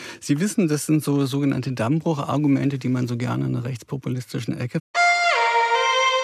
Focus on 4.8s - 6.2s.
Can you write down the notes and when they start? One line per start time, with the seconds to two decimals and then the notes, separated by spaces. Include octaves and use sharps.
4.95 F5
5.35 A#4
5.75 C5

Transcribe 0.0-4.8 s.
Sie wissen, das sind so sogenannte Dammbruchargumente, die man so gerne in der rechtspopulistischen Ecke